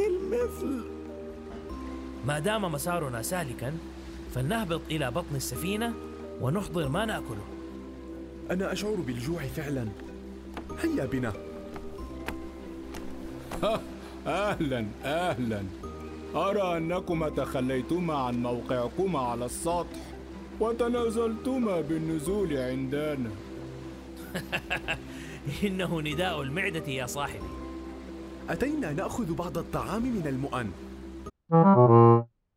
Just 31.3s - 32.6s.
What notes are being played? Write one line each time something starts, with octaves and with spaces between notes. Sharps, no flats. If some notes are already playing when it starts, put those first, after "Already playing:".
E3
G3
B2
A#2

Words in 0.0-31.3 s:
المثل. ما دام مسارنا سالكا فلنهبط إلى بطن السفينة ونحضر ما نأكله. أنا أشعر بالجوع فعلا. هيا بنا. أهلا أهلا. أرى أنكما تخليتما عن موقعكما على السطح وتنازلتما بالنزول عندنا. إنه نداء المعدة يا صاحبي. أتينا نأخذ بعض الطعام من المؤن.